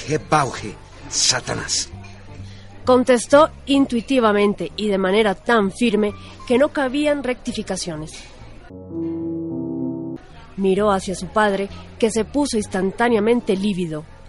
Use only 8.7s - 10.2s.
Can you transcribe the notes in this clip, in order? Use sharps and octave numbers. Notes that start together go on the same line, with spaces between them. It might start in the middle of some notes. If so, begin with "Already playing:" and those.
Already playing: F#2
E3
E3
C3
C3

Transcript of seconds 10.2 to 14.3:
Miró hacia su padre, que se puso instantáneamente lívido,